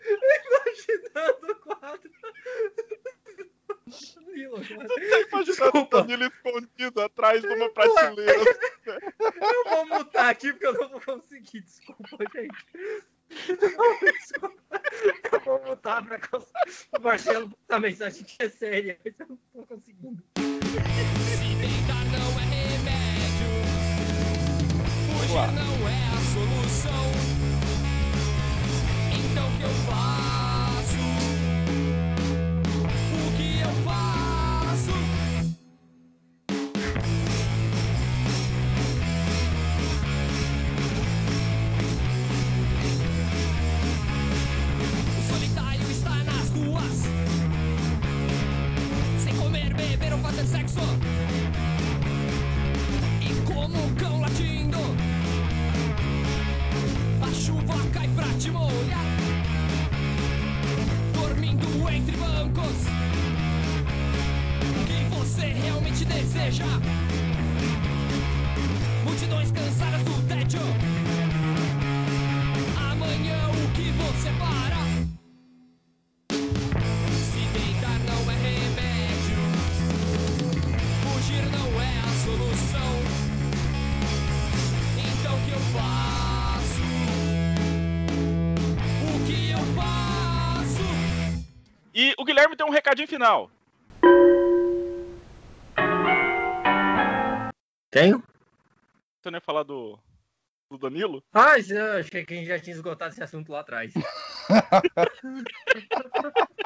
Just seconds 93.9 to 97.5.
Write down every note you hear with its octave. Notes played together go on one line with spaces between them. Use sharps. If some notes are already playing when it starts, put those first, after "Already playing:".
F4 C#5
F3 D4 F#4 G#4 D#5
F4 G4 A#4 F5 F#5
G3 D4 F#4 B4
A2 A#3 C4 A#4 G#5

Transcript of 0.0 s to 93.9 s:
imaginando o quadro. Danilo, agora. imaginando o Desculpa. Danilo escondido atrás de uma prateleira. Eu vou mutar aqui porque eu não vou conseguir. Desculpa, gente. Desculpa. Eu vou mutar pra o Marcelo botar mensagem que é séria, mas eu não tô conseguindo. Se deitar não é remédio, fugir não é a solução. E como um cão latindo A chuva cai pra te molhar. Dormindo entre bancos que você realmente deseja. Multidões cansadas do tédio O Guilherme tem um recadinho final.